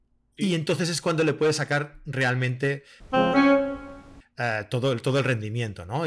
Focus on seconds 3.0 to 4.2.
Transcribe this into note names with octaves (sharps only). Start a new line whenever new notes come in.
C#3 F3 G#3 C4
C#4